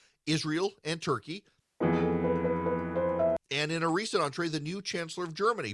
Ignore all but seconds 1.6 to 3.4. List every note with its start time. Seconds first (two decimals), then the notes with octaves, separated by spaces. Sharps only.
1.80 F2 E3 G#3 B3 F4
2.03 A4
2.24 B4
2.44 B4
2.66 B4
2.95 C5
3.19 E5